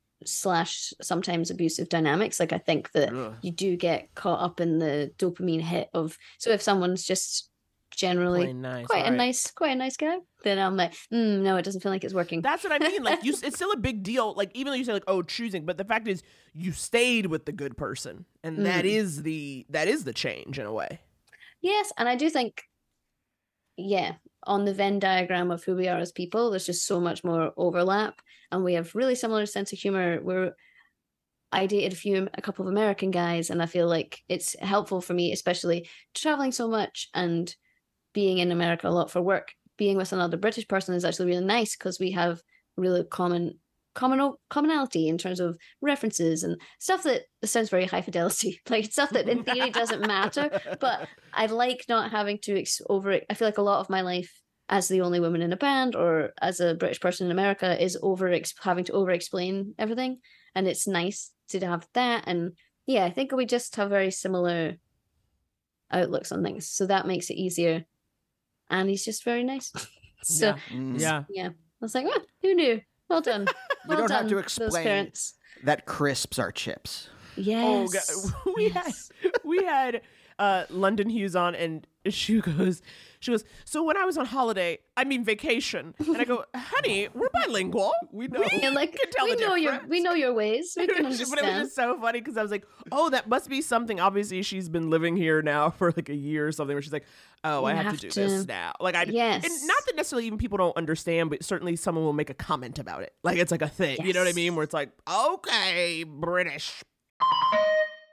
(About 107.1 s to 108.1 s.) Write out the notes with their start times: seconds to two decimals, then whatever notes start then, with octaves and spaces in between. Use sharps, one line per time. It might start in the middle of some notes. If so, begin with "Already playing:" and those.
107.22 C6
107.32 B5
107.43 C6
107.53 D#5